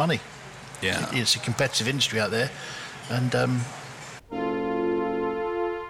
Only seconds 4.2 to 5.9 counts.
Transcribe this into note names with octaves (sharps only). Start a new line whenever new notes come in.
F#1 F4 A4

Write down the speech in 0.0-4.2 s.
money. Yeah. It's a competitive industry out there. And, um,